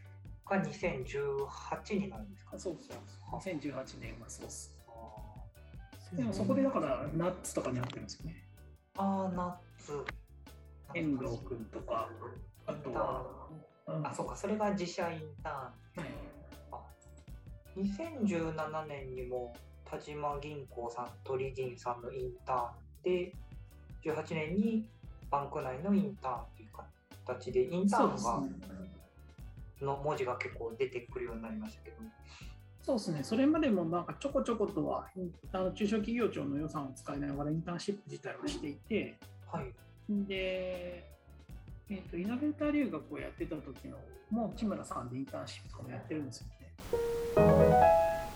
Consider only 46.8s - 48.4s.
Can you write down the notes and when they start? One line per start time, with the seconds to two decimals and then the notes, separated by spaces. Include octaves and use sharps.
46.93 A#4
47.37 E2 D#3 G#3 D#5
47.49 C#5
47.60 B4 D#5
47.71 F#5
47.82 E5 G#5